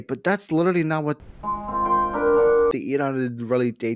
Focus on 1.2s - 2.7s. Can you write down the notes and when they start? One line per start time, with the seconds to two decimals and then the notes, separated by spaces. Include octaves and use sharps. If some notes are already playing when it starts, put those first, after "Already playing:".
1.43 G#3
1.68 C4 F4
1.85 G5 C6
2.13 D4 A#4 B4
2.36 D4 A#4 F#5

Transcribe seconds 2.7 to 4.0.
they eat on a really day